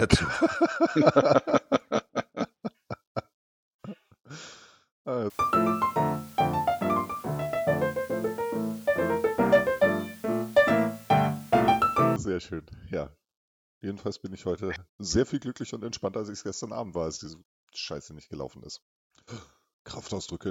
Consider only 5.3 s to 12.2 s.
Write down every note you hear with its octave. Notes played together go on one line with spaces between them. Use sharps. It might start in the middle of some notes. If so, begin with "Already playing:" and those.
D6
A2 F3 A3 E6
D6
C6
F2 D3 A3 A#5
F2 D3 A3 G5
A5
F5
G2 F3 A#3 E5
D6
C6
D6
D2 D3 A3
E5
E5
F2 D3 A3 D5
C5
C5
A2 F3 A3 C5
A4
A#4
A2 E3 A3
D5
F2 E3 A3 C5
A#4
A4
C2 C3 G3 A#3 A#4
D5
C5
G2 F3 A3 D5
A#2 A3
D5
A2 E3 A#3 E5
G2 D3 A3 G5
C2 A#2 A3 F5
G5
E6
C3 E3 A3 D6